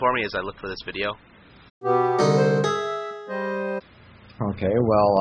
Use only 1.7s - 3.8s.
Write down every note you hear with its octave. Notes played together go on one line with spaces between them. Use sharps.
B2 B3 G4
C2 D3 D#4
C5
G#4 E5
G3 C5 D#5